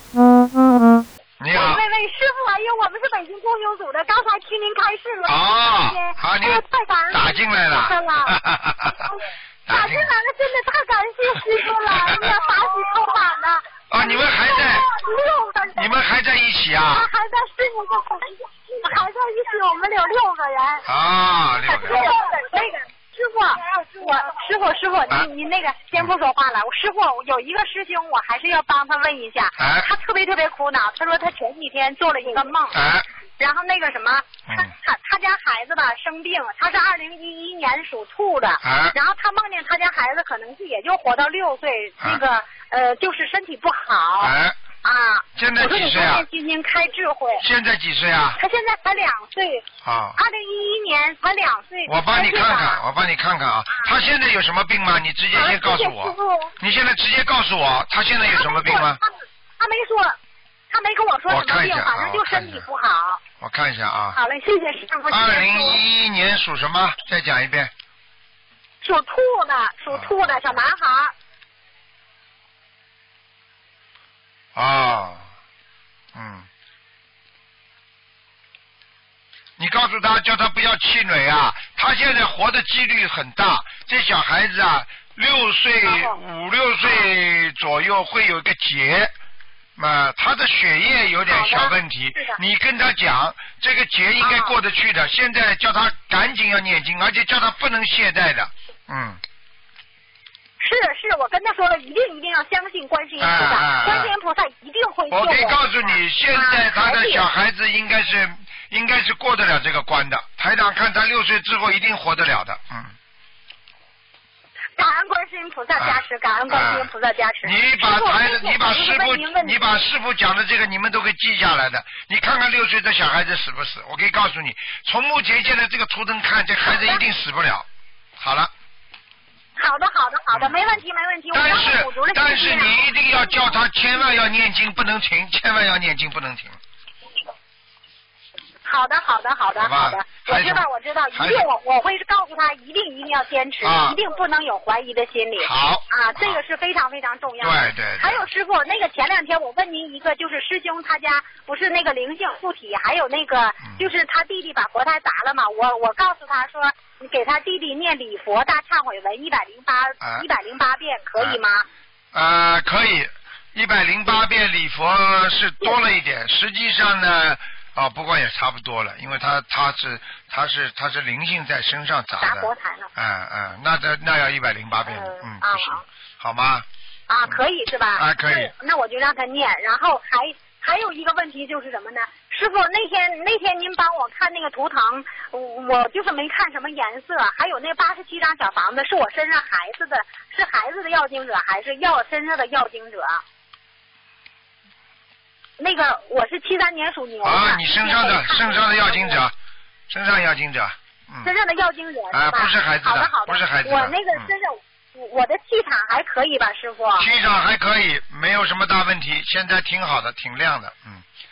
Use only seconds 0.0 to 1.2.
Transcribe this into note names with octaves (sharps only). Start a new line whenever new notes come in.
B3
C4
B3
A#3